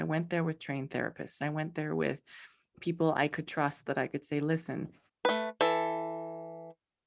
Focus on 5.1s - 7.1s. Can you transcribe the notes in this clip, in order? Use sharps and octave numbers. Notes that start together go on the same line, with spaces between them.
A3 B4
E3 A4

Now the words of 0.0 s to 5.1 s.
I went there with trained therapists. I went there with people I could trust that I could say, listen,